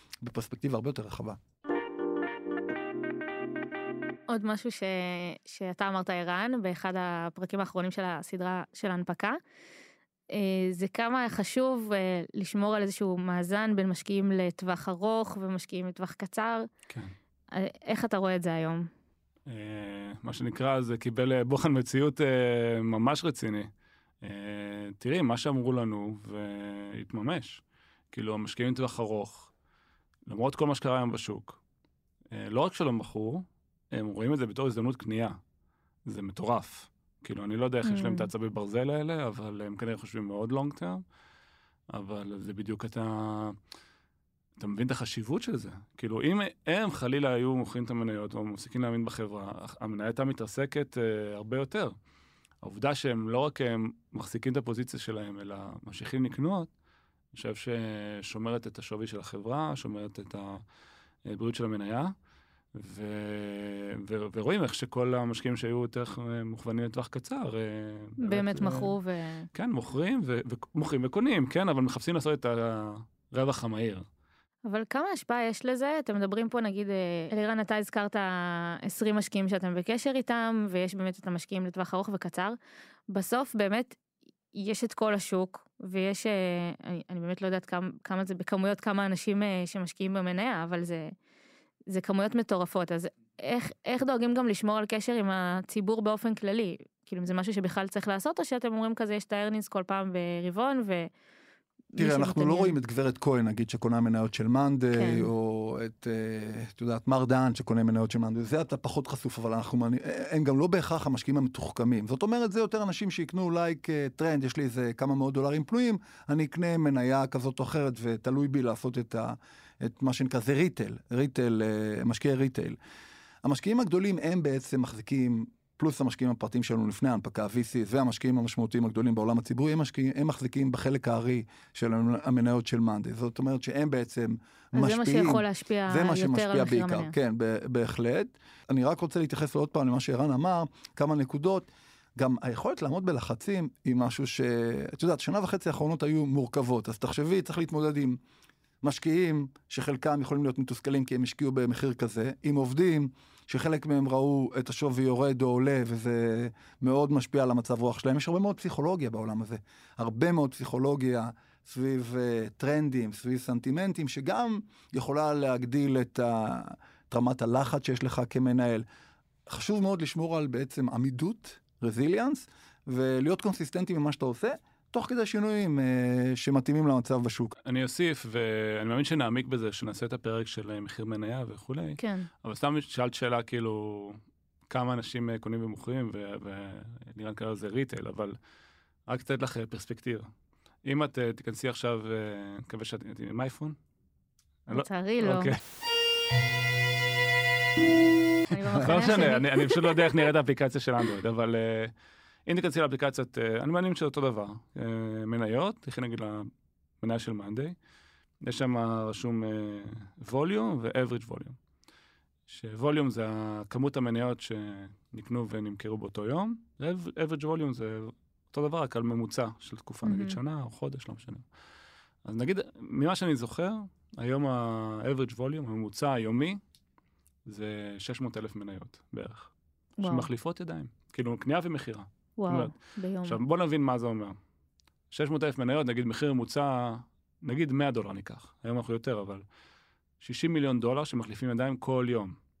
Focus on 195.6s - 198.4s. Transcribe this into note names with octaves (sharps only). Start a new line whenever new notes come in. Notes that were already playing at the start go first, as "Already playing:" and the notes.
A#4 A#5
B2 B4 F5
E4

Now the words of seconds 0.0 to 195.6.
בפרספקטיבה הרבה יותר רחבה. עוד משהו ש... שאתה אמרת ערן באחד הפרקים האחרונים של הסדרה של ההנפקה. אה, זה כמה חשוב אה, לשמור על איזשהו מאזן בין משקיעים לטווח ארוך ומשקיעים לטווח קצר. כן. אה, איך אתה רואה את זה היום? מה שנקרא זה קיבל בוחן מציאות ממש רציני. תראי מה שאמרו לנו והתממש. כאילו המשקיעים לטווח ארוך, למרות כל מה שקרה היום בשוק, לא רק שלא מכרו, הם רואים את זה בתור הזדמנות קנייה. זה מטורף. כאילו, אני לא יודע איך יש להם את mm. העצבי ברזל האלה, אבל הם כנראה חושבים מאוד לונג טרם. אבל זה בדיוק אתה... אתה מבין את החשיבות של זה. כאילו, אם הם חלילה היו מוכרים את המניות או מפסיקים להאמין בחברה, המניה הייתה מתרסקת אה, הרבה יותר. העובדה שהם לא רק הם מחזיקים את הפוזיציה שלהם, אלא ממשיכים לקנות, אני חושב ששומרת את השווי של החברה, שומרת את הבריאות של המניה. ו... ו... ורואים איך שכל המשקיעים שהיו יותר מוכוונים לטווח קצר. אה, באמת מכרו ו... כן, מוכרים ו... ומוכרים וקונים, כן, אבל מחפשים לעשות את הרווח המהיר. אבל כמה השפעה יש לזה? אתם מדברים פה נגיד, אה, אלירן אתה הזכרת 20 משקיעים שאתם בקשר איתם ויש באמת את המשקיעים לטווח ארוך וקצר. בסוף באמת יש את כל השוק ויש, אה, אני, אני באמת לא יודעת כמה, כמה זה בכמויות, כמה אנשים שמשקיעים במניה, אבל זה זה כמויות מטורפות, אז איך, איך דואגים גם לשמור על קשר עם הציבור באופן כללי? כאילו זה משהו שבכלל צריך לעשות, או שאתם אומרים כזה יש את הארנינס כל פעם ברבעון ו... תראה, אנחנו לא רואים את גברת כהן, נגיד, שקונה מניות של מאנדיי, כן. או את, אה, את יודעת, מר דהן שקונה מניות של מאנדיי, זה אתה פחות חשוף, אבל אנחנו, הם גם לא בהכרח המשקיעים המתוחכמים. זאת אומרת, זה יותר אנשים שיקנו אולי כטרנד, יש לי איזה כמה מאות דולרים פנויים, אני אקנה מניה כזאת או אחרת, ותלוי בי לעשות את, ה, את מה שנקרא, זה retail, retail, אה, משקיעי retail. המשקיעים הגדולים הם בעצם מחזיקים פלוס המשקיעים הפרטיים שלנו לפני ההנפקה, ה-VC והמשקיעים המשמעותיים הגדולים בעולם הציבורי, הם, משקיעים, הם מחזיקים בחלק הארי של המניות של מאנדי. זאת אומרת שהם בעצם משפיעים. זה מה שיכול להשפיע יותר על מחיר המניה. כן, בהחלט. אני רק רוצה להתייחס עוד פעם למה שערן אמר, כמה נקודות. גם היכולת לעמוד בלחצים היא משהו שאת יודעת שנה וחצי האחרונות היו מורכבות אז תחשבי צריך להתמודד עם משקיעים שחלקם יכולים להיות מתוסכלים כי הם השקיעו במחיר כזה, עם עובדים שחלק מהם ראו את השווי יורד או עולה וזה מאוד משפיע על המצב רוח שלהם, יש הרבה מאוד פסיכולוגיה בעולם הזה, הרבה מאוד פסיכולוגיה סביב uh, טרנדים, סביב סנטימנטים, שגם יכולה להגדיל את, ה, את רמת הלחץ שיש לך כמנהל. חשוב מאוד לשמור על בעצם עמידות, רזיליאנס, ולהיות קונסיסטנטי ממה שאתה עושה. תוך כדי שינויים אה, שמתאימים למצב בשוק. אני אוסיף ואני מאמין שנעמיק בזה שנעשה את הפרק של אה, מחיר מניה וכולי. כן. אבל סתם שאלת שאלה כאילו כמה אנשים אה, קונים ומוכרים ונראה לי זה ריטייל אבל רק לתת לך אה, פרספקטיבה. אם את תיכנסי עכשיו, מקווה שאת עם אייפון. לא- לצערי לא, אוקיי.